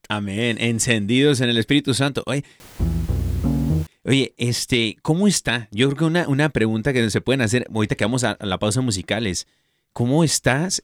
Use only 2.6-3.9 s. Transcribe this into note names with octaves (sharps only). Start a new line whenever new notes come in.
A#1 E2 D3 E3
B1 F2 B2
C2 D3 A#3 C#4
E2 D#3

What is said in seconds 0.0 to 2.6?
Amén, encendidos en el Espíritu Santo. Oye,